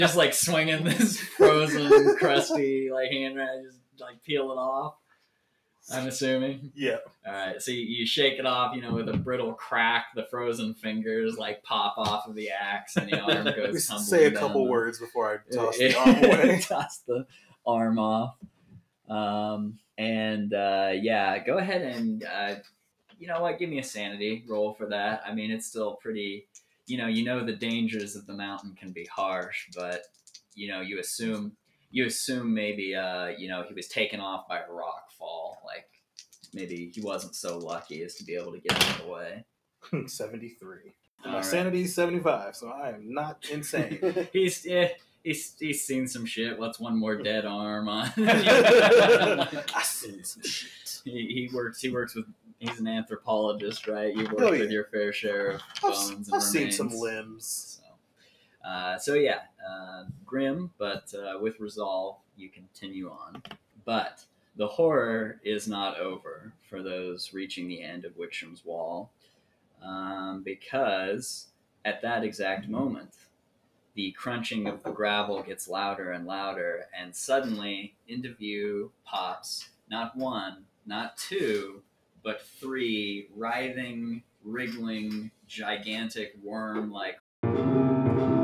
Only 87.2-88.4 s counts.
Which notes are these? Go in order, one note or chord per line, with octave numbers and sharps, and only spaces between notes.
A#2
C3
C#3
C3
A#2
C3
A2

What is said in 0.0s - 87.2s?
just like swinging this frozen, crusty like hand. Right, just like peel it off. I'm assuming. yeah, All right, so you, you shake it off. You know, with a brittle crack, the frozen fingers like pop off of the axe, and the arm goes. we tumbling say a down couple the- words before I toss the arm away. toss the arm off. Um, and uh, yeah, go ahead and uh, you know what? Give me a sanity roll for that. I mean, it's still pretty. You know, you know the dangers of the mountain can be harsh, but you know, you assume you assume maybe uh, you know he was taken off by a rock fall. Like maybe he wasn't so lucky as to be able to get out of the way. 73. My right. sanity is 75, so I am not insane. He's yeah, he's he's seen some shit. What's one more dead arm on? I seen some shit. he, he works. He works with. He's an anthropologist, right? You work Oh, yeah. with your fair share of I've, bones and I've seen some limbs. So, uh, so yeah, uh, grim, but uh, with resolve, you continue on. But the horror is not over for those reaching the end of Wickersham's wall, um, because at that exact moment, the crunching of the gravel gets louder and louder, and suddenly into view pops not one, not two, but three writhing, wriggling, gigantic worm-like